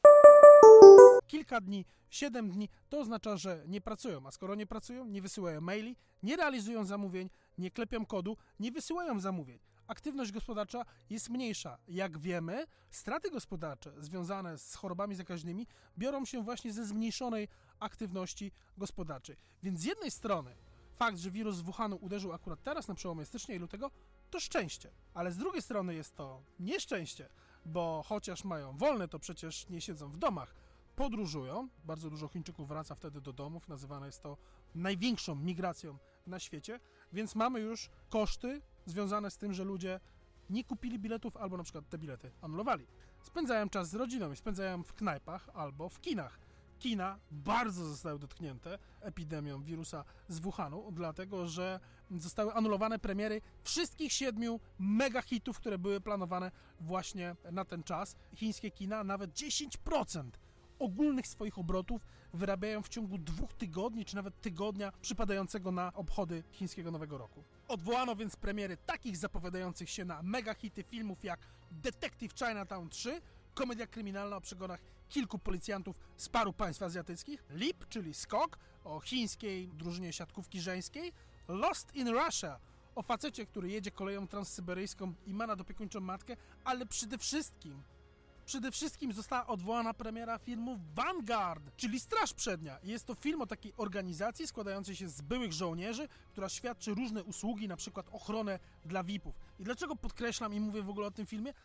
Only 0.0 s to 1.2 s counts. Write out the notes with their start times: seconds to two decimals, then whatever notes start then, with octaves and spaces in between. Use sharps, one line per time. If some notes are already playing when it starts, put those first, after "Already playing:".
0.05 D5
0.24 D5
0.43 D5
0.63 A4
0.82 G4
0.98 B4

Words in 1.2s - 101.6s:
Kilka dni, 7 dni to oznacza, że nie pracują, a skoro nie pracują, nie wysyłają maili, nie realizują zamówień, nie klepią kodu, nie wysyłają zamówień. Aktywność gospodarcza jest mniejsza. Jak wiemy, straty gospodarcze związane z chorobami zakaźnymi biorą się właśnie ze zmniejszonej aktywności gospodarczej. Więc z jednej strony fakt, że wirus z Wuhanu uderzył akurat teraz na przełomie stycznia i lutego, to szczęście. Ale z drugiej strony jest to nieszczęście, bo chociaż mają wolne, to przecież nie siedzą w domach. Podróżują, bardzo dużo Chińczyków wraca wtedy do domów, nazywane jest to największą migracją na świecie, więc mamy już koszty związane z tym, że ludzie nie kupili biletów albo na przykład te bilety anulowali. Spędzają czas z rodziną i w knajpach albo w kinach. Kina bardzo zostały dotknięte epidemią wirusa z Wuhanu, dlatego że zostały anulowane premiery wszystkich siedmiu mega hitów, które były planowane właśnie na ten czas. Chińskie kina nawet 10% ogólnych swoich obrotów wyrabiają w ciągu dwóch tygodni, czy nawet tygodnia przypadającego na obchody chińskiego Nowego Roku. Odwołano więc premiery takich zapowiadających się na mega hity filmów jak Detective Chinatown 3, komedia kryminalna o przegonach kilku policjantów z paru państw azjatyckich, Leap, czyli skok o chińskiej drużynie siatkówki żeńskiej, Lost in Russia o facecie, który jedzie koleją transsyberyjską i ma nadopiekuńczą matkę, ale przede wszystkim Przede wszystkim została odwołana premiera filmu Vanguard, czyli Straż Przednia. Jest to film o takiej organizacji składającej się z byłych żołnierzy, która świadczy różne usługi, na przykład ochronę dla VIP-ów. I dlaczego podkreślam i mówię w ogóle o tym filmie?